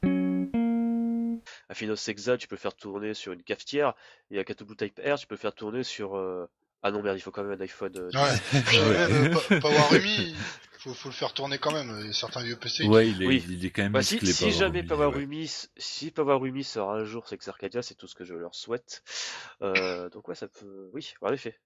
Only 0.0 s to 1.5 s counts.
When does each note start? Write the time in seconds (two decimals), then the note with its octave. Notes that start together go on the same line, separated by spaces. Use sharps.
0.03 F#3 C#4
0.54 A#3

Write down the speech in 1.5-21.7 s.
Affinos Exa, tu peux faire tourner sur une cafetière. Et à Cthulhu Type R, tu peux faire tourner sur, euh, ah non, merde, il faut quand même un iPhone. euh, Ouais. Ouais. Pa- Powerumi, faut, faut le faire tourner quand même. Il y a certains vieux PC. ouais, il est, Oui. il est quand même Bah, si, si jamais Power Rumi, ouais. Powerumi, si Powerumi sort un jour c'est Arcadia, c'est tout ce que je leur souhaite. Euh, donc ouais, ça peut, oui, en effet.